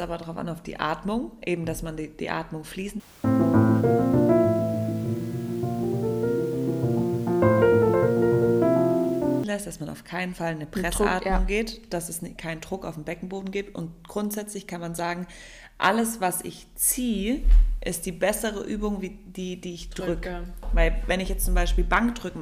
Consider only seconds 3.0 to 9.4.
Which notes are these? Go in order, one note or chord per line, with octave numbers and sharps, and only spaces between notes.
A2 C4
E3
A2
E3
A#2 A#3
F3 C4
A#2 D4
F3 E4
A2
E3
A2
E3
A#2
F3
A#2
F3
A#2 F4
F3 G4
A#2
A4
F3
C3 A#4
E3
C3
E3
A#2
F3
A#2
F3
A2 C5
F3 A#4
A2
F3 A4
C5
A#2 A#4
F3
A#4
A#2
A#4
F3
C3 E4
F3
C3
F3
C3 D4